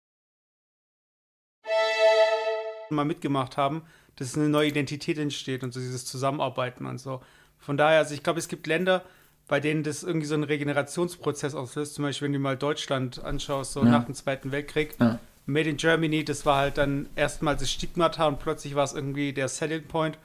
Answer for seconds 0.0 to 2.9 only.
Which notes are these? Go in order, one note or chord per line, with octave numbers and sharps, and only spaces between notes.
A4 E5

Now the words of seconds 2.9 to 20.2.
mal mitgemacht haben, dass eine neue Identität entsteht und so dieses Zusammenarbeiten und so. Von daher, also ich glaube, es gibt Länder, bei denen das irgendwie so einen Regenerationsprozess auslöst. Zum Beispiel, wenn du mal Deutschland anschaust, so ja. nach dem Zweiten Weltkrieg. Ja. Made in Germany, das war halt dann erstmal das Stigmata und plötzlich war es irgendwie der Selling Point.